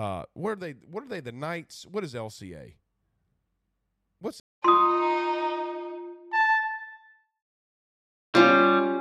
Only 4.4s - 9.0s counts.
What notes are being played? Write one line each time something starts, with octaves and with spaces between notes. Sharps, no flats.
D#4 F4 C6 D#6
A5
G3 C#4 F4